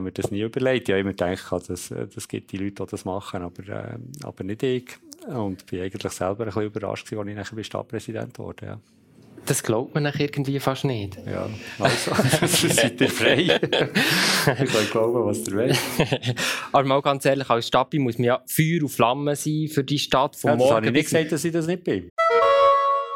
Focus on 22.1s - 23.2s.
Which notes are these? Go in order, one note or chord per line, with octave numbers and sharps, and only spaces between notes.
E5
A#4
C#5